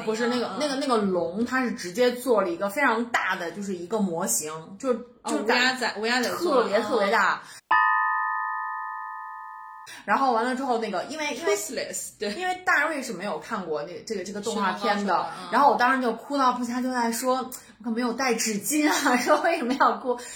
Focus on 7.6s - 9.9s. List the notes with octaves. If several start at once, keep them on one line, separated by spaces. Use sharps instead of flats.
A5 B5 C6 D#6 A6 A#6